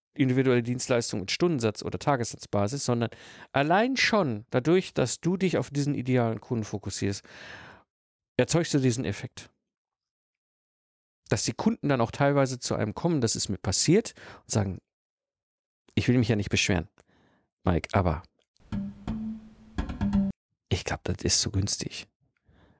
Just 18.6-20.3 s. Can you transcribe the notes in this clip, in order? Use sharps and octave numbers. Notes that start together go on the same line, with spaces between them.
G3
A3
C4
B3
G3
G3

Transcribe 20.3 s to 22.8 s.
ich glaube, das ist zu günstig.